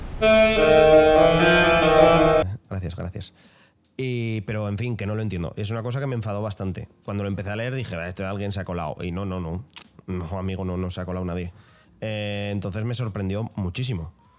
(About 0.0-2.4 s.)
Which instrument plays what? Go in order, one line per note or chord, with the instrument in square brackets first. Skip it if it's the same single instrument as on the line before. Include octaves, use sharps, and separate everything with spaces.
[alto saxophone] A3
D#3
D#3
E3
F3
E3
D#3
E3
D#3